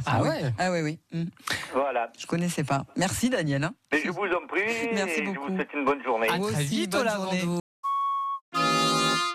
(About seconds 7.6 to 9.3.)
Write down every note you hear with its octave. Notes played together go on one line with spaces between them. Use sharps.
C#6
D#2 E3 C#4 F4 D#6